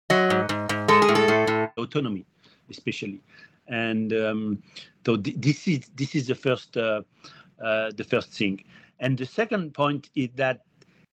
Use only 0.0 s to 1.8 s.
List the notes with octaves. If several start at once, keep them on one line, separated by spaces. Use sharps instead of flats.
F#3 D#5
G#2
G#2
G#2
G#3 A4
G#4
A2
A4
A2
A2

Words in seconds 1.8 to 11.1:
autonomy, especially and um, so th- this is this is the first uh, uh, the first thing. And the second point is that